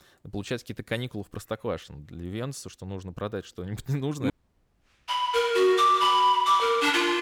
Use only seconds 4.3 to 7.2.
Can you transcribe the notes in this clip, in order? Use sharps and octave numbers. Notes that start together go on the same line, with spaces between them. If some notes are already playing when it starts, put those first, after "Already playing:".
B5
A#4
F#4
D6
B5
D6
A#4
D4
F4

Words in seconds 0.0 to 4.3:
Получается какие-то каникулы в Простоквашино для Ювентуса, что нужно продать что-нибудь ненужное.